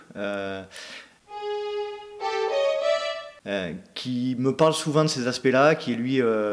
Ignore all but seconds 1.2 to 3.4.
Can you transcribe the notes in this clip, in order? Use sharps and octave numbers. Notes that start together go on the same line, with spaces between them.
G#4
G4 A4
C#5 D#5
D5 E5